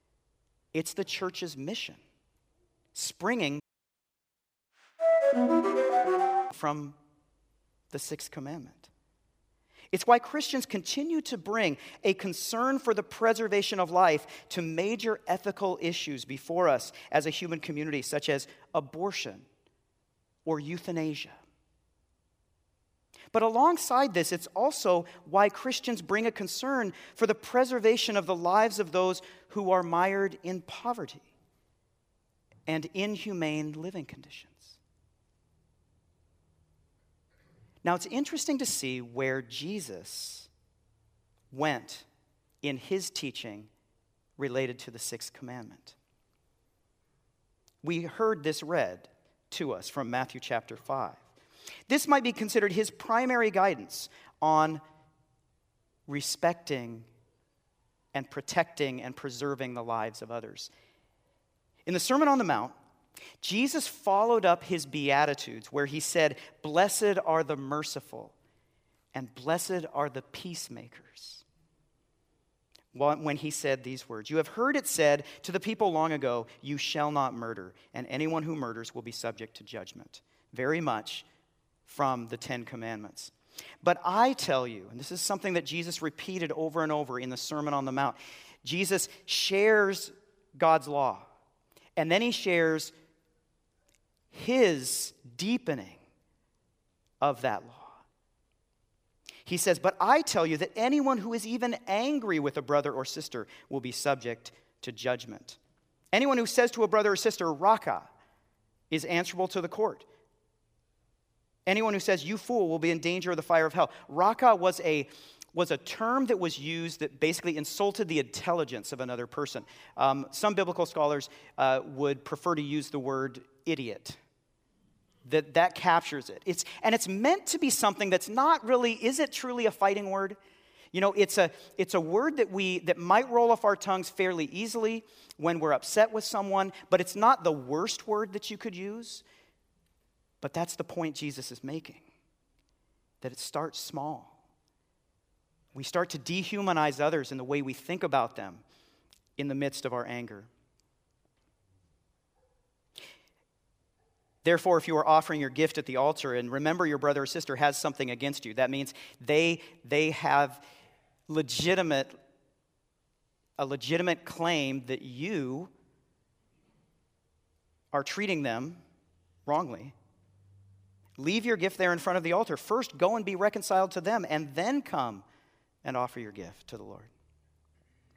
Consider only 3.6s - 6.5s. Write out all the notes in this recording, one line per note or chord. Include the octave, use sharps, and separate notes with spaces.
E5
C#5
B3
E4
G4
C5
F#5
F#4
G5
G5